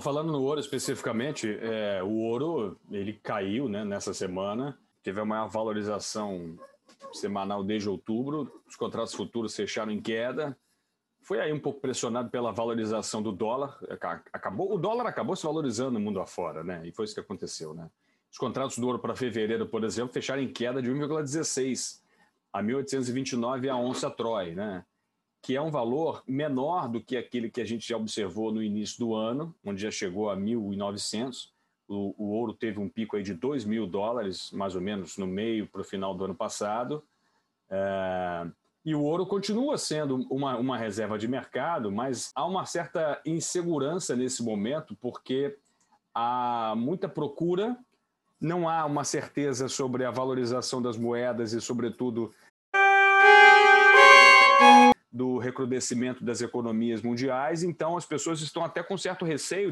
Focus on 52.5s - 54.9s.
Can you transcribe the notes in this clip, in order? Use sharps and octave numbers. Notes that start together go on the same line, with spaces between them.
G4
G#4
C#5 C6
B3 G#5